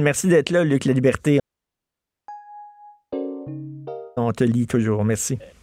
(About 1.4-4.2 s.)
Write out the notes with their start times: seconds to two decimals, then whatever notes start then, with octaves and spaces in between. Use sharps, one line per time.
2.28 G#5
3.12 C#4 F#4 A4 A#4 C5 D5
3.47 C#3 D#4
3.87 G4 A#4 D#5 F5